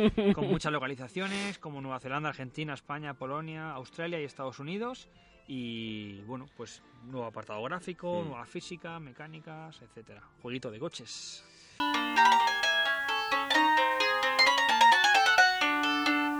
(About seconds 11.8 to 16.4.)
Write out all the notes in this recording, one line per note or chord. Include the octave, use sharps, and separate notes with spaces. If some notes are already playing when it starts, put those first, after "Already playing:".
Already playing: D4 B5
A#3
G4 A#5
B5
A#5
A#3
G#5
E4 G#5
C#4
A4
C#4
A5
D#4 A#5
C4
G#4
C4
C6
C#4 B5
A#5
A#3 A5
A#5
F#4 A5
G#5
A4 G5
F#5
F#4 F#5
D4
A4
D4